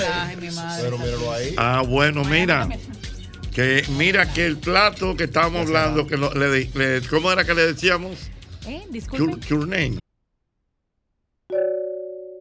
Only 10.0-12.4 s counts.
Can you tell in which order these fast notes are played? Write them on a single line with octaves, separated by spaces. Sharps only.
F#4 D5 C#5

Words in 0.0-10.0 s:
relaje, mi madre. Pero míralo ahí. ah, bueno, mira. Que mira que el plato que estábamos hablando, que lo- le, di- le- ¿cómo era que le decíamos? ¿Eh? Disculpe. Chur-.